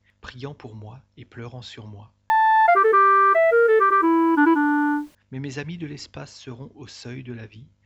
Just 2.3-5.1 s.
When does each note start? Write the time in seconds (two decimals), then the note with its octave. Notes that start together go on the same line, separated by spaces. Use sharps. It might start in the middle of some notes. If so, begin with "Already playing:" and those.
Already playing: A5
2.68 F5
2.76 G4
2.84 A4
2.93 G4
3.35 E5
3.52 A#4
3.68 A4
3.80 G4
3.91 G4
4.02 E4
4.37 D4
4.46 E4
4.55 D4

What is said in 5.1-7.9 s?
Mais mes amis de l'espace seront au seuil de la vie